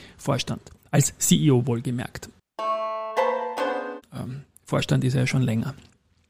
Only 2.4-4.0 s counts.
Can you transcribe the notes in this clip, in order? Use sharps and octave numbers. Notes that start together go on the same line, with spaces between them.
A3
A#3 B4 C5 A5
C#3 B3 D4 C5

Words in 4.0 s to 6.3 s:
Ähm, Vorstand ist er ja schon länger.